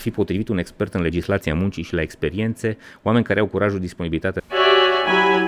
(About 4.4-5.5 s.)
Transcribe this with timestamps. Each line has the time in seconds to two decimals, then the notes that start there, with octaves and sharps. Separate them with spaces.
4.53 F#4 G4 C#5 D5 E5 G#5
5.07 F#3 E4 G4 G#5 B5